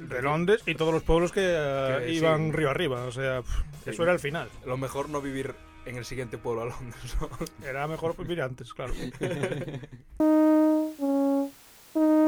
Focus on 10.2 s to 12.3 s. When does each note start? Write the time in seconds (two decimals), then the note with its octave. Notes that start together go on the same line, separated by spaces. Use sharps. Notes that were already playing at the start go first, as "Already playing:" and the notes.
Already playing: D#4
11.00 C#4
11.96 D#4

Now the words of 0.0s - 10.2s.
de Londres y todos los pueblos que, eh, Que sí. iban río arriba. O sea, pf, Sí. eso era el final. Lo mejor no vivir en el siguiente pueblo a Londres. ¿no? Era mejor vivir antes, claro.